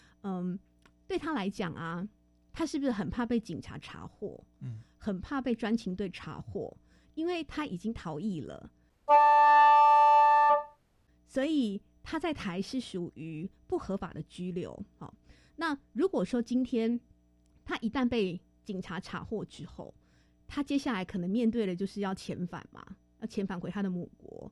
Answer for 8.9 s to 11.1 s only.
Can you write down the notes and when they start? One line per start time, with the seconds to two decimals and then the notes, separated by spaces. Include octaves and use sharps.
9.10 D5 A5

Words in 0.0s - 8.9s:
嗯，对他来讲啊，他是不是很怕被警察查获？嗯，很怕被专勤队查获，因为他已经逃逸了，